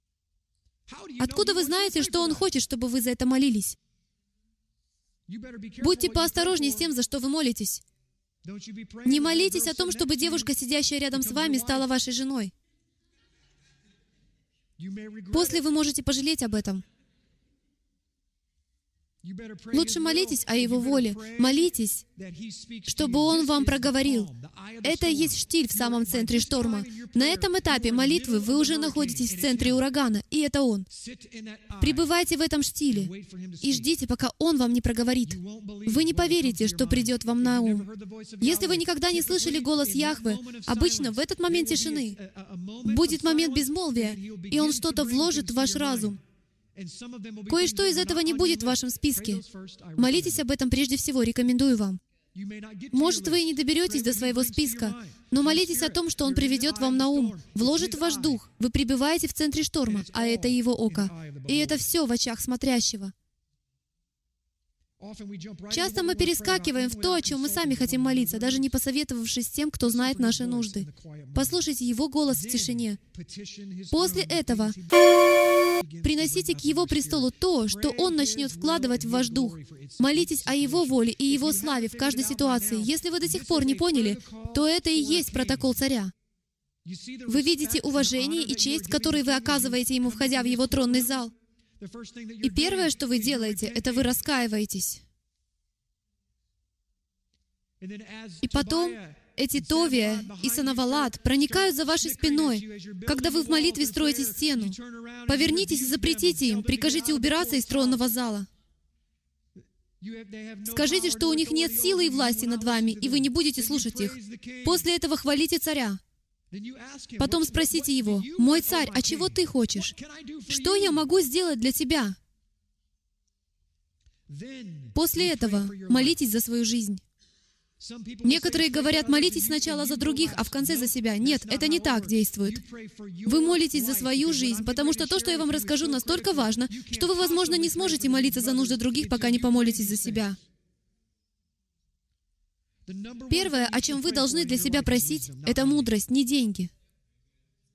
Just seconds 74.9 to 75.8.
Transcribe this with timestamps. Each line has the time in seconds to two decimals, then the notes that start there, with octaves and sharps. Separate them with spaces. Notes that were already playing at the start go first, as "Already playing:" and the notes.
74.92 F4 D5 C#6 D7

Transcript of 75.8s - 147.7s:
приносите к Его престолу то, что Он начнет вкладывать в ваш дух. Молитесь о Его воле и Его славе в каждой ситуации. Если вы до сих пор не поняли, то это и есть протокол царя. Вы видите уважение и честь, которые вы оказываете Ему, входя в Его тронный зал. И первое, что вы делаете, это вы раскаиваетесь. И потом эти Товия и Санавалат проникают за вашей спиной, когда вы в молитве строите стену. Повернитесь и запретите им, прикажите убираться из тронного зала. Скажите, что у них нет силы и власти над вами, и вы не будете слушать их. После этого хвалите царя. Потом спросите его, «Мой царь, а чего ты хочешь? Что я могу сделать для тебя?» После этого молитесь за свою жизнь. Некоторые говорят, молитесь сначала за других, а в конце за себя. Нет, это не так действует. Вы молитесь за свою жизнь, потому что то, что я вам расскажу, настолько важно, что вы, возможно, не сможете молиться за нужды других, пока не помолитесь за себя. Первое, о чем вы должны для себя просить, это мудрость, не деньги.